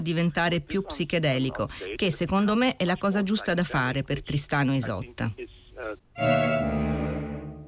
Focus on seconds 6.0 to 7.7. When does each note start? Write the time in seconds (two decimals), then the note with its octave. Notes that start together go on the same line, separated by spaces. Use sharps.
6.18 D#2 B2 C#5 E5 F5
6.58 D2 D#3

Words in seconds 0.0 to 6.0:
diventare più psichedelico, che secondo me è la cosa giusta da fare per Tristano Isotta.